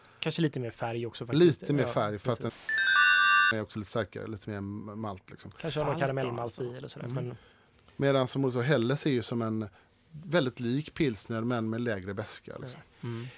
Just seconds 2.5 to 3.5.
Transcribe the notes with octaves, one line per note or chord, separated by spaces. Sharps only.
A6
G6
F#6
D6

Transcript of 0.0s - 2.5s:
Kanske lite mer färg också faktiskt. Lite mer Ja, färg för att precis.